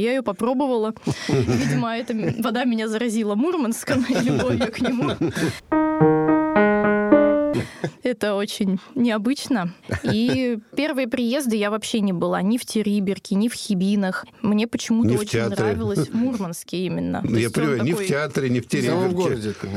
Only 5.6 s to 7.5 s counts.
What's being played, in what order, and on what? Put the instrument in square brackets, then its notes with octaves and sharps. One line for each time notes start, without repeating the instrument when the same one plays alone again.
[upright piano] D#4
D#3
D#4
G#3
G#3
D4